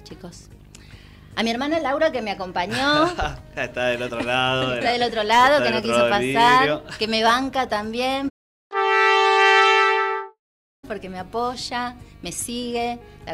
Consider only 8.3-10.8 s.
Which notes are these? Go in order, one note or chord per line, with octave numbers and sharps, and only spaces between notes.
G4 A4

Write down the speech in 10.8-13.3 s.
porque me apoya, me sigue, la